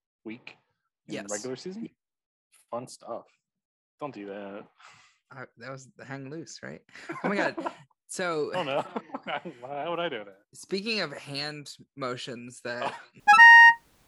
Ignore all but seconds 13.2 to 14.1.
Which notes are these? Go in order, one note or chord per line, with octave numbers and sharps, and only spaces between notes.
G#5
E6
A#5